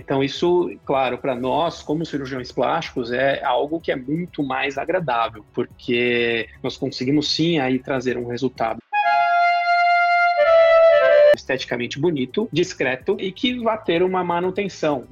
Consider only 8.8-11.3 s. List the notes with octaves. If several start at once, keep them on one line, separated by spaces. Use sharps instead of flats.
G#5
F5
D5
E5
E5
D5
C5
D5